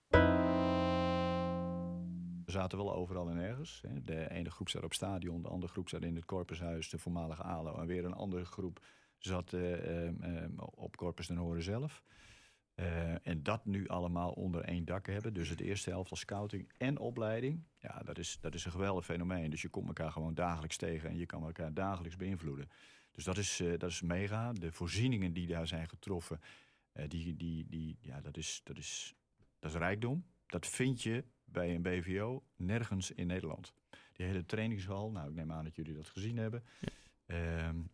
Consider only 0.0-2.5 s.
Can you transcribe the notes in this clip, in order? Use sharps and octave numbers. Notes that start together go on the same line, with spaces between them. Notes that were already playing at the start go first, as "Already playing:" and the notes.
F2 C4 D#4 E4 B4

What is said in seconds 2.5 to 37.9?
zaten wel overal en ergens. De ene groep zat op stadion, de andere groep zat in het Corpushuis, de voormalige ALO. En weer een andere groep zat eh, op Corpus den Horen zelf. Eh, en dat nu allemaal onder één dak hebben. Dus het eerste helft als scouting en opleiding. Ja, dat is, dat is een geweldig fenomeen. Dus je komt elkaar gewoon dagelijks tegen en je kan elkaar dagelijks beïnvloeden. Dus dat is, eh, dat is mega. De voorzieningen die daar zijn getroffen, eh, die, die, die, ja, dat, is, dat, is, dat is rijkdom. Dat vind je bij een BVO nergens in Nederland. Die hele trainingshal, nou ik neem aan dat jullie dat gezien hebben. Ehm,